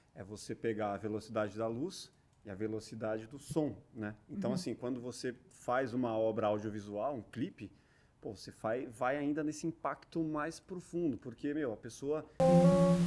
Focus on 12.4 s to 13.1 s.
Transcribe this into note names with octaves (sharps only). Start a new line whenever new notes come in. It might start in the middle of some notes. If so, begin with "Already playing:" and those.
Already playing: E3 C4
F3
C#4
F3